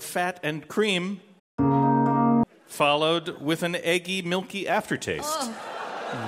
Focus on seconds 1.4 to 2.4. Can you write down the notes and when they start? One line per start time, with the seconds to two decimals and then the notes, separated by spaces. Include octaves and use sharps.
1.58 C#3 A#3
1.82 D#4
2.06 A#3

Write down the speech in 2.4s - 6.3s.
followed with an eggy, milky aftertaste. Oh.